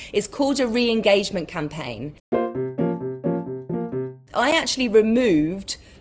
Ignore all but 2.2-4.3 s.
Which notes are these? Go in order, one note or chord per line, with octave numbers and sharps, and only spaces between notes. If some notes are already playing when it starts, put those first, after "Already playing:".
A#3 F4 C5
C3
F3 A#3 C#4
C3
F3 A#3 C#4
C3
F3 A#3
C3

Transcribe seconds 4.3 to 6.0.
I actually removed